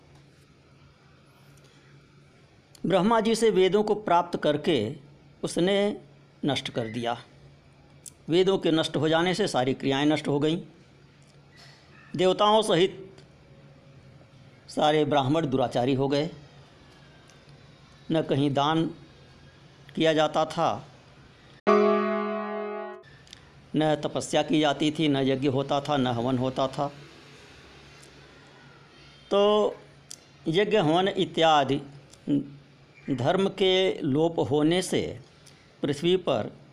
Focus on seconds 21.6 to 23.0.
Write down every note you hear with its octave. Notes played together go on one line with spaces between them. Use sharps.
G#3 F#4 G#4 E5 C#6 D6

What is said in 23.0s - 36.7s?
न तपस्या की जाती थी, न यज्ञ होता था, न हवन होता था। तो यज्ञ, हवन इत्यादि धर्म के लोप होने से पृथ्वी पर